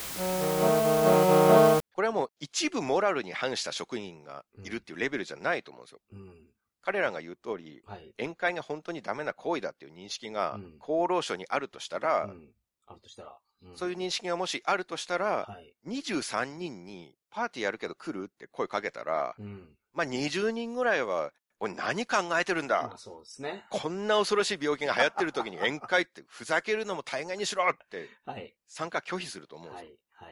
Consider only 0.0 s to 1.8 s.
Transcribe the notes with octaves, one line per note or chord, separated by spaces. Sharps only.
F#3
D#3
A3
D#3
F#3
D#3
A3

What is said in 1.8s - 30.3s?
これはもう一部モラルに反した職員がいるっていうレベルじゃないと思うんですよ。うん。彼らが言う通り、はい。宴会が本当にダメな行為だっていう認識がうん厚労省にあるとしたら、うん。あるとしたら。うんそういう認識がもしあるとしたら、はい。23人にパーティーやるけど来るって声かけたら、うん。まあ、20人ぐらいは、おい何考えてるんだ、まあそうですね。こんな恐ろしい病気が流行ってる時に宴会ってふざけるのも大概にしろって はい。参加拒否すると思うんですよ。はい。